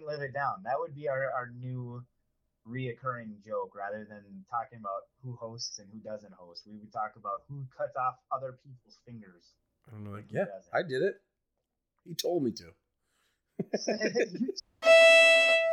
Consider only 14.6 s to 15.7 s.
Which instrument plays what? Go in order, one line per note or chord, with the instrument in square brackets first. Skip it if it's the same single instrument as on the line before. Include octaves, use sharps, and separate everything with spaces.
[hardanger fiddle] E5